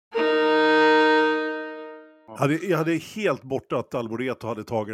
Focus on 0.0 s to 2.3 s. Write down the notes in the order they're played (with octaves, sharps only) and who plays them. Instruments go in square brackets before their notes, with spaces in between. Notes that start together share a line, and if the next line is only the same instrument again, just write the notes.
[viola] D#4 A#4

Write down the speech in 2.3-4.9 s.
Och... Hade, jag hade helt borta att Alboreto hade tagit